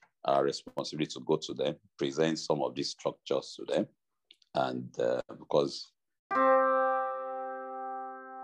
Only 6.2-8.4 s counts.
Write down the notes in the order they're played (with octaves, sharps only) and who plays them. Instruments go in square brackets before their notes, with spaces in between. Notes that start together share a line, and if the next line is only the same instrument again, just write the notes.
[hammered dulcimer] C4 G4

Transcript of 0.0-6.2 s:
our responsibility to go to them, present some of these structures to them, and uh, because